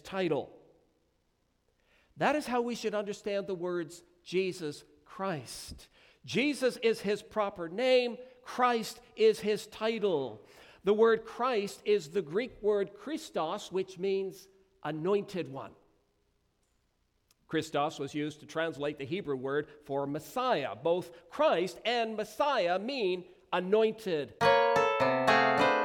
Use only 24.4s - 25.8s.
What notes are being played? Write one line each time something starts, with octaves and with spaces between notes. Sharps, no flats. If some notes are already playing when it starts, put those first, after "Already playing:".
A#3 B4 C#5
A4
C3 B3
A3 F#4 G#4 F5 G5
D4 B4 C5